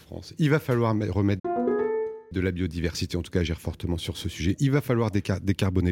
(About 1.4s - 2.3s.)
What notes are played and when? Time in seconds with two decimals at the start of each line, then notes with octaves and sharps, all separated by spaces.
1.44 F4
1.56 B3
1.67 G#4
1.79 A4